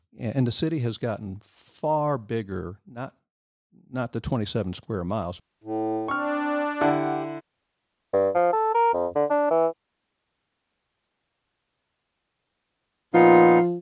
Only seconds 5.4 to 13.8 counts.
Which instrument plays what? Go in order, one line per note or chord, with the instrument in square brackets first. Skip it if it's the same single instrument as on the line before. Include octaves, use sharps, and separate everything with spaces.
[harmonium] A2
[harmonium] C4 [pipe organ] D4 [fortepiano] C#6 F6
[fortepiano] D3 E4 [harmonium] G4 F#5
[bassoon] G2
F3
A4
A#4
F2
D3
D4
E3
[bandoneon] A#2 B3 D#4 [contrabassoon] F3 [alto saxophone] F4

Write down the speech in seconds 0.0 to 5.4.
and the city has gotten far bigger. Not not the twenty seven square miles.